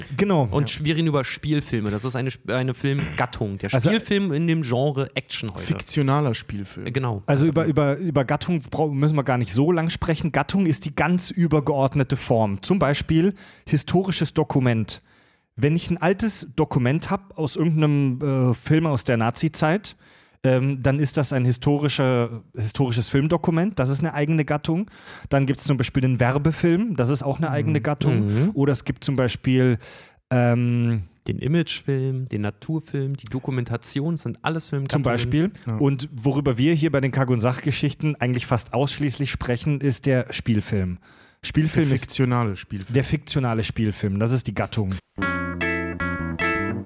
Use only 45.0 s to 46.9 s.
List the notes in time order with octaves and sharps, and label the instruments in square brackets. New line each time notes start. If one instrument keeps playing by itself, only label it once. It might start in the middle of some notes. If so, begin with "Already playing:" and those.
[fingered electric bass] G2
[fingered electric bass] F2 [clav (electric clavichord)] C#4
[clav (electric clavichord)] E4 A4 E5
[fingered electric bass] F2 [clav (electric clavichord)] C#4
[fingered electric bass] E2
[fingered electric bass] F2 [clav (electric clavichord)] E4 A4 E5
[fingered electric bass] F2
G2
A#2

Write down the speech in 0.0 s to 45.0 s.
Genau. Und wir reden über Spielfilme, das ist eine, eine Filmgattung. Der Also- Spielfilm in dem Genre Action heute. Fiktionaler Spielfilm. Genau. Also über, über, über Gattung müssen wir gar nicht so lang sprechen. Gattung ist die ganz übergeordnete Form. Zum Beispiel historisches Dokument. Wenn ich ein altes Dokument habe aus irgendeinem äh, Film aus der Nazi-Zeit, ähm, dann ist das ein historischer, historisches Filmdokument. Das ist eine eigene Gattung. Dann gibt es zum Beispiel den Werbefilm. Das ist auch eine eigene Gattung. Oder es gibt zum Beispiel ähm, Den Imagefilm, den Naturfilm, die Dokumentation sind alles Filmgattungen. Zum Beispiel. Und worüber wir hier bei den Kack- und Sachgeschichten eigentlich fast ausschließlich sprechen, ist der Spielfilm. Der Spielfilm ist fiktionale Spielfilm. der fiktionale Spielfilm. Das ist die Gattung.